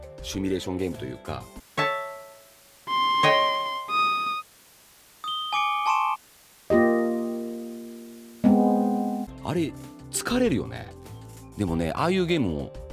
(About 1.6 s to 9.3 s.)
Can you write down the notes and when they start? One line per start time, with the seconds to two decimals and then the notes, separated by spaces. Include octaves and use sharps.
1.77 C#5 E5 A5
2.90 C6
3.23 C#5 D#5 G5
3.91 D#6
5.24 D#6 G7
5.53 G#5 D6 C#7 D7
5.86 G#5 A5 C6 C#6 D7 E7
6.70 A#3 F4 G4 D#5
8.44 G#3 B3 C4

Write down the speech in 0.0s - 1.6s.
シミュレーションゲームというか